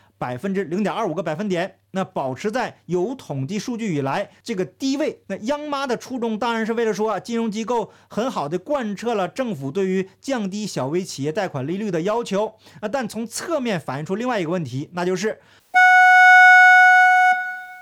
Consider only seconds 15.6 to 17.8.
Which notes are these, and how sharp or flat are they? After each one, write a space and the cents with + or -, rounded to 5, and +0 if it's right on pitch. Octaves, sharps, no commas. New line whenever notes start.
F#5 -10